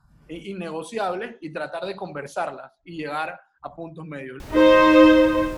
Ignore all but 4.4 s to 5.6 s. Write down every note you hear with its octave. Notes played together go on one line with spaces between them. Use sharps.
D#4 C5